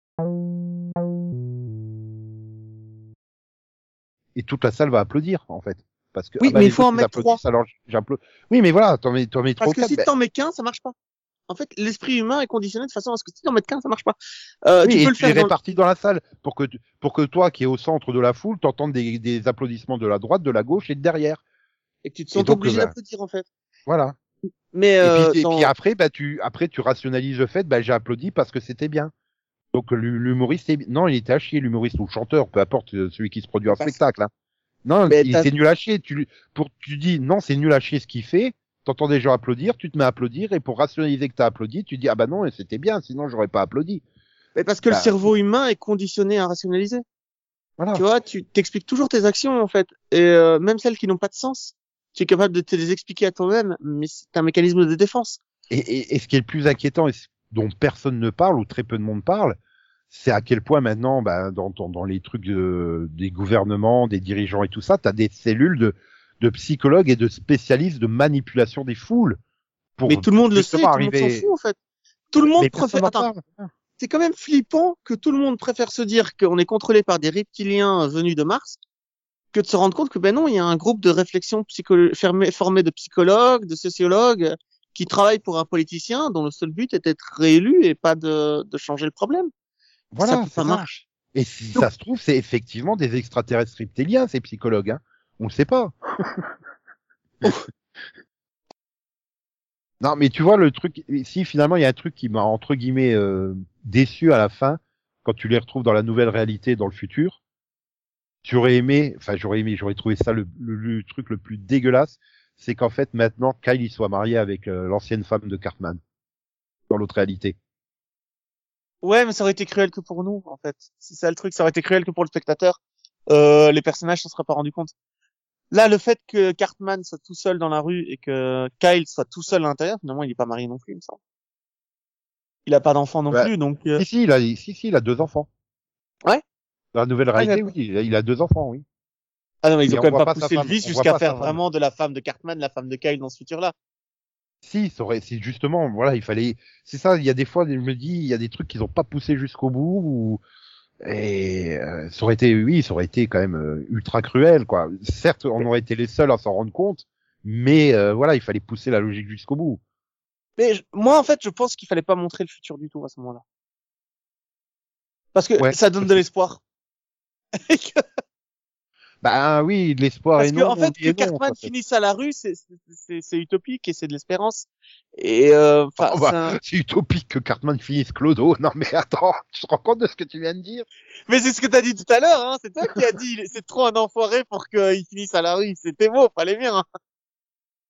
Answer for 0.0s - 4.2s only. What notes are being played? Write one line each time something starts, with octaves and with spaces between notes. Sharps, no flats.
E3
F3
F3
B2
A2